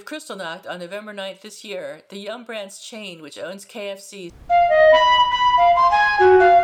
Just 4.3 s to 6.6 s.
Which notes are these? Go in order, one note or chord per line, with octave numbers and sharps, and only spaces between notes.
F5
D#5
B5
B5
F5
C6
G#5
F#4
F5